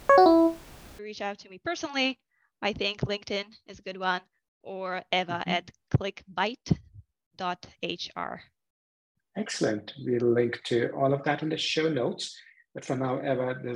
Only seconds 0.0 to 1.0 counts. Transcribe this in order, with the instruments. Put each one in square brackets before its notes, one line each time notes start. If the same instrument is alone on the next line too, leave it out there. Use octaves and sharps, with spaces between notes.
[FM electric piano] C#5
F#4
E4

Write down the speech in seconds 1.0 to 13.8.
reach out to me personally, I think LinkedIn is a good one, or Eva mm-hmm. at clickbyte.hr. Excellent. We'll link to all of that in the show notes. But for now, Eva,